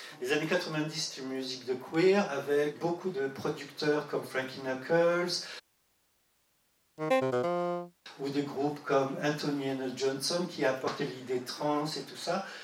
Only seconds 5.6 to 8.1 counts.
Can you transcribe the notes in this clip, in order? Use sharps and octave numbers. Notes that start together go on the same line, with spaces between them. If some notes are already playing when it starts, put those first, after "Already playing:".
D#3
C4
C3
B2
F3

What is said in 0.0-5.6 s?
Les années 90, c'est une musique de queer avec beaucoup de producteurs comme Frankie Knuckles